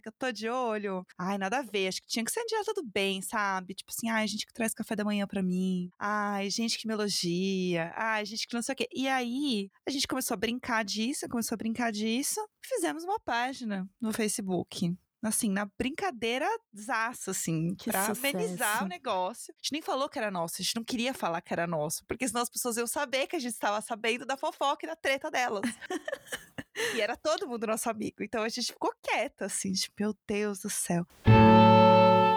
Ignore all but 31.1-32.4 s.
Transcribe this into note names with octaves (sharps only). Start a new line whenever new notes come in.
A2 F#3 A4